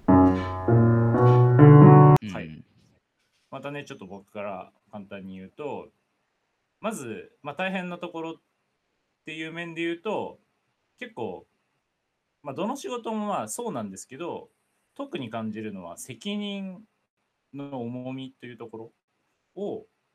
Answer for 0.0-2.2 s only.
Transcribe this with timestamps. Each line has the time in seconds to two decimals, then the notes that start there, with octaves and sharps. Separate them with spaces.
0.08 F#2
0.68 A#2
1.14 B2
1.59 D3
1.82 F#3